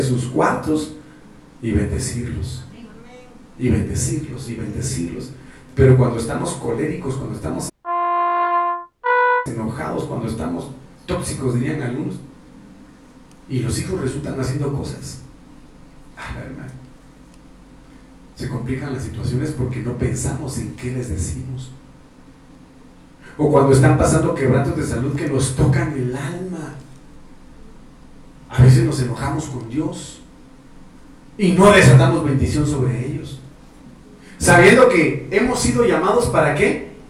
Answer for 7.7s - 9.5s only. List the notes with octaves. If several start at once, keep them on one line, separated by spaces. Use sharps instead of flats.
F4
B4